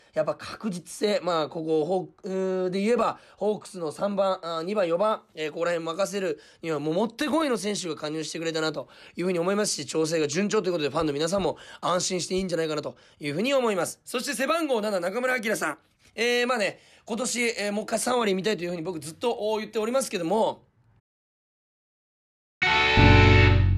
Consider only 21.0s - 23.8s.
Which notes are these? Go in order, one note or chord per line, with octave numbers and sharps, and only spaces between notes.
F#4 A4
F#1 A#2 D4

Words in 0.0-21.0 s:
やっぱ確実性、まあ、ここ、ホーク、で言えば、ホークスの3番、あ2番、4番、えー、ここら辺任せるには、もう、もってこいの選手が加入してくれたな、というふうに思いますし、調整が順調ということで、ファンの皆さんも、安心していいんじゃないかなというふうに思います。そして背番号7、中村明さん。えー、まあね、今年、えー、もう一回3割見たいというふうに僕ずっと言っておりますけども、